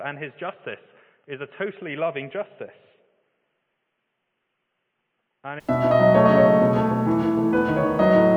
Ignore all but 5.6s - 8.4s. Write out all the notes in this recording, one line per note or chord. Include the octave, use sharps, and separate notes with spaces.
B2 E5
B2
D#5
F#3
A3 C#5
C#3 D#5
C#5
A3
B2
A3
A3
E3
E3
A3
B3 B4
D#3
C#5
D#3
F#3 D#5
A2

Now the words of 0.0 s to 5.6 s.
and his justice is a totally loving justice. And